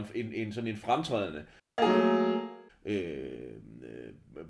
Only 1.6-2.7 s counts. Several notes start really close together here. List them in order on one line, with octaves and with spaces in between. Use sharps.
A#3 G#4 F#3 A3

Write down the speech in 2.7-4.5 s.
øh, øh,